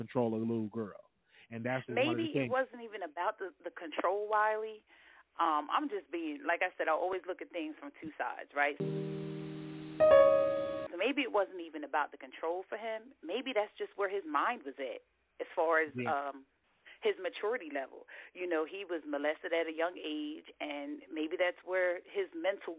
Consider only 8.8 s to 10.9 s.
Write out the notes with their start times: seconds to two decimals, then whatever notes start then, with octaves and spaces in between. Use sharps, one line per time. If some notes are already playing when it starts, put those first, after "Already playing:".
Already playing: C3 D#3 G3
10.00 D#5
10.11 C#5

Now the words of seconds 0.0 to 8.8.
control a little girl. And that's maybe it wasn't even about the the control, Wiley. Um, I'm just being like I said. I always look at things from two sides, right?